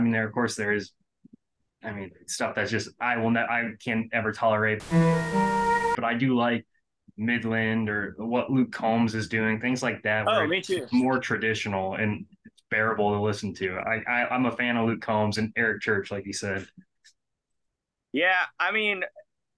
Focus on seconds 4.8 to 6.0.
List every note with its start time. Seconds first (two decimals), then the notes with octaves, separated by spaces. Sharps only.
4.91 E3 B4
5.12 A#4
5.32 G3 A#4